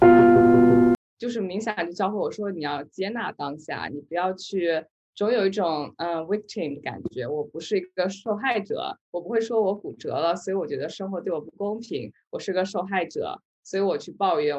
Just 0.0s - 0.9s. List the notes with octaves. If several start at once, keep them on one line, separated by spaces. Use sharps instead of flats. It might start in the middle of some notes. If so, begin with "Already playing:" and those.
B2 F4
B2
B2
B2
B2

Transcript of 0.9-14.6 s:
就是冥想就教会我说，你要接纳当下，你不要去 总有一种嗯 victim 的感觉。我不是一个受害者，我不会说我骨折了，所以我觉得生活对我不公平。我是个受害者，所以我去抱怨。